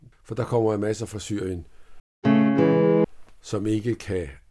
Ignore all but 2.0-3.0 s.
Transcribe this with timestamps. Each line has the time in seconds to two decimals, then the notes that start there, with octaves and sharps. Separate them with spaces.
2.25 C#3 A3
2.57 E3 G#3